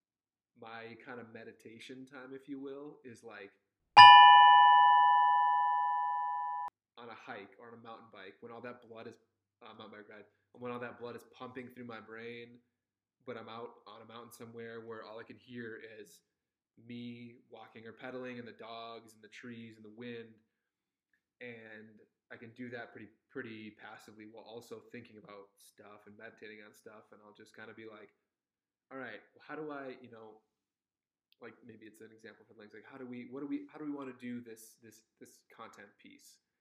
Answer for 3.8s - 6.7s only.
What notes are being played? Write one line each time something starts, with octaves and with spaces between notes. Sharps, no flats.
G#5 B5 A6 F#7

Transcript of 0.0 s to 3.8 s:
my kind of meditation time, if you will, is like